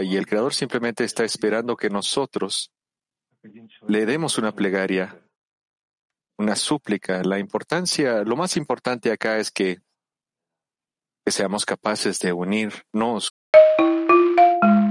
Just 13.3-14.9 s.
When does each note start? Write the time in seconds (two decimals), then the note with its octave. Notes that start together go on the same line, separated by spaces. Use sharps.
13.54 D#5
13.79 E4
14.09 F4
14.38 F5
14.62 G#3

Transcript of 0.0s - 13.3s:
y el Creador simplemente está esperando que nosotros le demos una plegaria una súplica. La importancia, lo más importante acá es que, que seamos capaces de unirnos